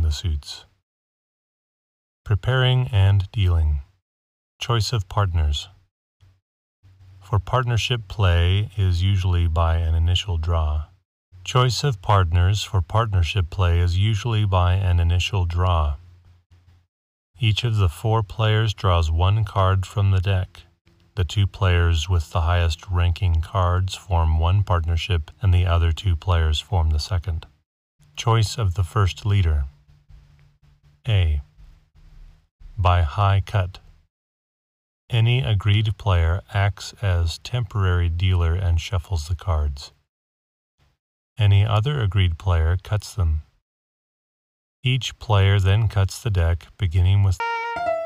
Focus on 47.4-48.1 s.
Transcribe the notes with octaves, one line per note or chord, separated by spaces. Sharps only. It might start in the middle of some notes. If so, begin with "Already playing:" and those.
Already playing: A#4
F5
E5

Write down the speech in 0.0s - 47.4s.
the suits. Preparing and dealing. Choice of partners. For partnership play is usually by an initial draw. Choice of partners for partnership play is usually by an initial draw. Each of the four players draws one card from the deck. The two players with the highest ranking cards form one partnership, and the other two players form the second. Choice of the first leader A. By high cut. Any agreed player acts as temporary dealer and shuffles the cards. Any other agreed player cuts them. Each player then cuts the deck, beginning with